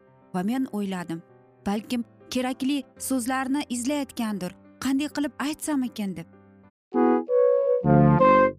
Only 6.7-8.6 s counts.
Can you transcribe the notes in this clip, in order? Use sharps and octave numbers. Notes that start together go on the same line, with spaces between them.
B3 E4 F#4 G#4 B4
B4 C#5
D2 F3
G1 C5